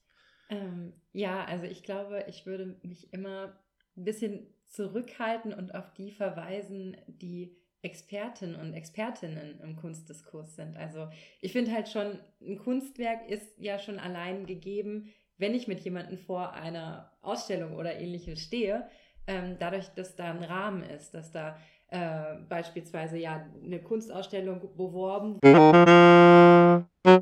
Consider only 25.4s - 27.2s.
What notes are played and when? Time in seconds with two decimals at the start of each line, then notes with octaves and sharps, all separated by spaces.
25.44 C#3
25.54 F3
25.58 D#3
25.72 F3
25.86 F3
27.06 F#3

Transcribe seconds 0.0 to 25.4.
Ähm, ja, also ich glaube, ich würde mich immer ein bisschen zurückhalten und auf die verweisen, die Experten und Expertinnen im Kunstdiskurs sind. Also ich finde halt schon, ein Kunstwerk ist ja schon allein gegeben, wenn ich mit jemandem vor einer Ausstellung oder ähnliches stehe, ähm, dadurch, dass da ein Rahmen ist, dass da äh, beispielsweise ja eine Kunstausstellung beworben